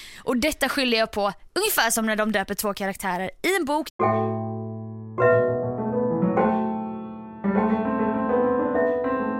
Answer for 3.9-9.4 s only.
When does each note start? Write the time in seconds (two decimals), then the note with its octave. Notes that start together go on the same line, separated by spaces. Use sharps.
3.99 A2 F#4 A4 E5 G5
5.17 B2 F#4 B4 E5
5.32 B2
5.48 B2
5.63 B2
5.78 A3
5.93 B3
6.10 E3
6.22 F#3
6.36 A3 F#4 C5 G5
7.44 G3
7.55 A3 C5 G5 C6
7.70 A3
7.85 C4
7.99 A3
8.14 C4
8.29 B3
8.44 C4
8.59 D4
8.74 B3 A4 E5 A5
9.04 C4
9.19 A3